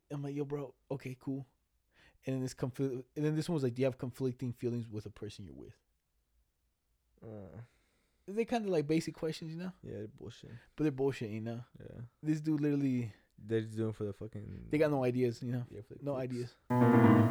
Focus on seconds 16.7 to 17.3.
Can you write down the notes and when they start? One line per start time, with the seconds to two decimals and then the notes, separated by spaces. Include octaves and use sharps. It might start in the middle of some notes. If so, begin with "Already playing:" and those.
Already playing: B2
16.81 A#2
16.93 A2
17.04 G#2